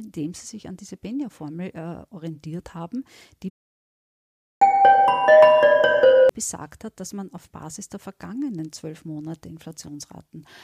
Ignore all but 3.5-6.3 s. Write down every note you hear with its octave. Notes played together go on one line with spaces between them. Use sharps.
G5
C#5
B5
D#5
B5
D5
C#5
C5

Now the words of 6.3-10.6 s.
besagt hat, dass man auf Basis der vergangenen zwölf Monate Inflationsraten